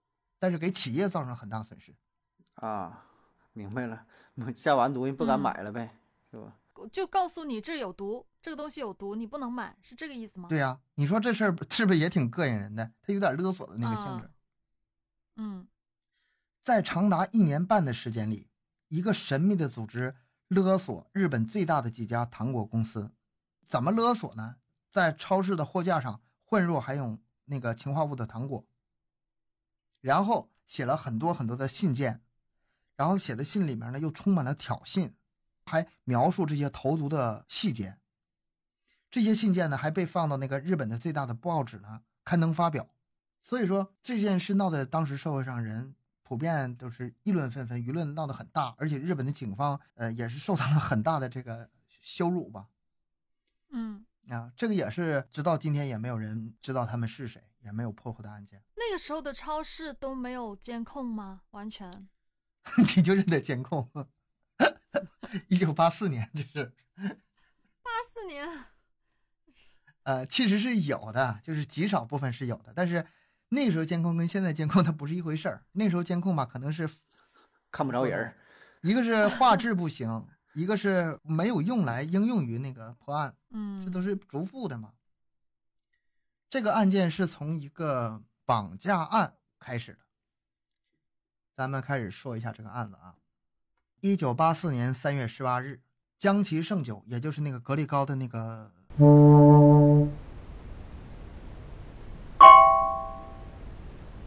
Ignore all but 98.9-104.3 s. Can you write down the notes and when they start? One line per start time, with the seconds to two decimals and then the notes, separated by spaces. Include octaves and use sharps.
98.98 D3
102.41 E5 G5 C6 C#6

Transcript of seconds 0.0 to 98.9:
但是给企业造成很大损失。啊，明白了，下完毒人不敢买了呗，是吧？就告诉你这有毒，这个东西有毒，你不能买，是这个意思吗？对呀，你说这事儿是不是也挺膈应人的？他有点勒索的那个性质。嗯，在长达一年半的时间里，一个神秘的组织勒索日本最大的几家糖果公司，怎么勒索呢？在超市的货架上混入含有那个氰化物的糖果，然后写了很多很多的信件，然后写的信里面呢又充满了挑衅。还描述这些投毒的细节，这些信件呢还被放到那个日本的最大的报纸呢刊登发表，所以说这件事闹得当时社会上人普遍都是议论纷纷，舆论闹得很大，而且日本的警方呃也是受到了很大的这个羞辱吧。嗯啊，这个也是直到今天也没有人知道他们是谁，也没有破获的案件。那个时候的超市都没有监控吗？完全，你就认得监控。一九八四年，这是八四年。呃，其实是有的，就是极少部分是有的，但是那时候监控跟现在监控它不是一回事儿。那时候监控吧，可能是看不着人一个是画质不行，一个是没有用来应用于那个破案。嗯，这都是逐步的嘛。这个案件是从一个绑架案开始的，咱们开始说一下这个案子啊。一九八四年三月十八日，江崎胜久，也就是那个格力高的那个